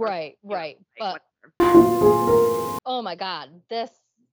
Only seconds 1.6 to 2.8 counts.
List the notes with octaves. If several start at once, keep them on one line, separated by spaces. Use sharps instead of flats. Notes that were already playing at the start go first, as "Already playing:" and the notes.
Already playing: F4
F4
G#4
A#4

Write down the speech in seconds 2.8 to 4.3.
oh my god this